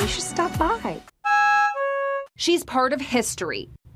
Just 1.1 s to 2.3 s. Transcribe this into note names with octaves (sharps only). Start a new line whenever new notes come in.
G#5 E6
C#5